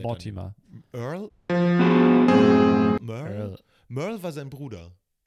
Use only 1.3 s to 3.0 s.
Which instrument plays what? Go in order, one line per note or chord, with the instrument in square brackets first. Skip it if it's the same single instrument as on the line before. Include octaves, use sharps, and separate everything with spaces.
[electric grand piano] F3
[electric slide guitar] B3 F#4 G#4
[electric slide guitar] F#2 A2 [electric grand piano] C4 G#4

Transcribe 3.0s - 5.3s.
Merle? Earl. Merle war sein Bruder.